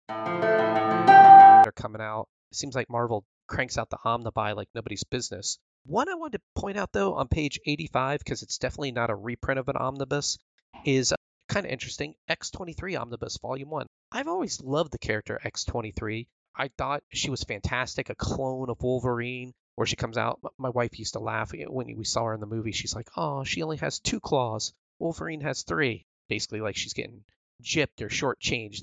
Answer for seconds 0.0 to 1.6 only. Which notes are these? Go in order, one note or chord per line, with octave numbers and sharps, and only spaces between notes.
A2
F3
A3
A2
A2
F3
A3 G4 G5
A2
A2